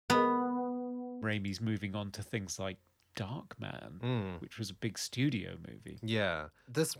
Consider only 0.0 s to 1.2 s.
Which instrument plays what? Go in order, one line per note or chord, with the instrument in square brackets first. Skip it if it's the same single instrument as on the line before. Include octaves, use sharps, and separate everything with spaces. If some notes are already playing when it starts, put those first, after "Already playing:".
[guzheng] B3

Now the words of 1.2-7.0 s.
Raimi's moving on to things like dark Darkman, hmm. which was a big studio movie. Yeah. This